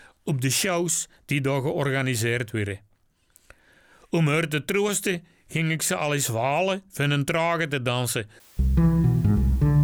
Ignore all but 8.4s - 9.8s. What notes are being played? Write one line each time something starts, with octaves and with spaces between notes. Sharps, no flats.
C2
E3
B2
G#2
C2
D3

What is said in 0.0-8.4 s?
op de shows die daar georganiseerd werden. Om haar te troosten ging ik ze al eens halen van een trage te dansen,